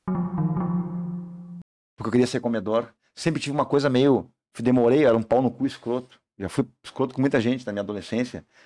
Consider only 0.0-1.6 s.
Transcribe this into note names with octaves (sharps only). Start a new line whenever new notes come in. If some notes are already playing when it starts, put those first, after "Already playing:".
F#3
F3
D#3
F#3
F3